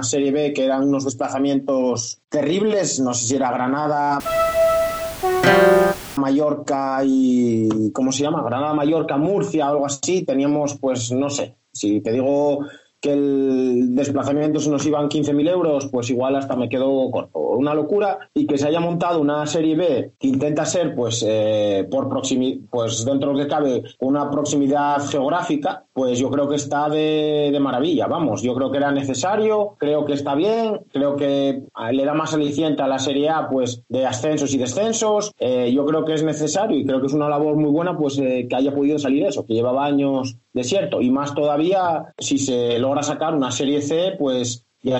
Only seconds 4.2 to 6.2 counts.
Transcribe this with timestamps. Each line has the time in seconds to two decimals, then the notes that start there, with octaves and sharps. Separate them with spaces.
4.25 E5
5.23 F#4
5.43 F3 G3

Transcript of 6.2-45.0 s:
Mallorca y ¿cómo se llama? Granada, Mallorca, Murcia, algo así. Teníamos, pues no sé. Si te digo que el desplazamiento se nos iban 15.000 euros, pues igual hasta me quedo corto. Una locura y que se haya montado una serie B que intenta ser, pues, eh, por proximidad, pues dentro de lo que cabe, una proximidad geográfica, pues yo creo que está de, de, maravilla. Vamos, yo creo que era necesario, creo que está bien, creo que le da más aliciente a la serie A, pues, de ascensos y descensos. Eh, yo creo que es necesario y creo que es una labor muy buena, pues, eh, que haya podido salir eso, que llevaba años desierto y más todavía si se logra sacar una serie C, pues ya